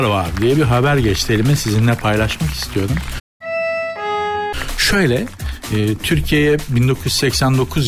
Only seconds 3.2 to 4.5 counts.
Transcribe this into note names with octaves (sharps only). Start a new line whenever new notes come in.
E5
G#4